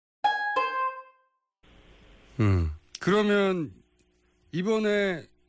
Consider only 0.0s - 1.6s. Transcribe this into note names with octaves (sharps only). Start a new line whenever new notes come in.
G#5
C5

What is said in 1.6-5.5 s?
음. 그러면 이번에